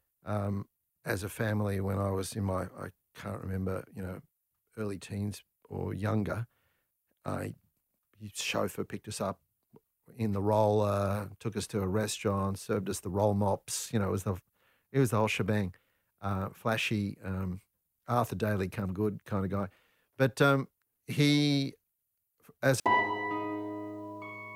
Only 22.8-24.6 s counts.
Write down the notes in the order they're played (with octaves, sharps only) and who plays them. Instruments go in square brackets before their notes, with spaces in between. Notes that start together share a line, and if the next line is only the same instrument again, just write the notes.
[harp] G#2 [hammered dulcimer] B5
[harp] D#4
C#6